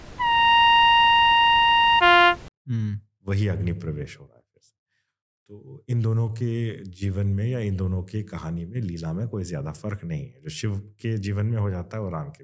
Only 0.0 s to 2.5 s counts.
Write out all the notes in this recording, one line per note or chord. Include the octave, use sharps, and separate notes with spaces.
A#5
F4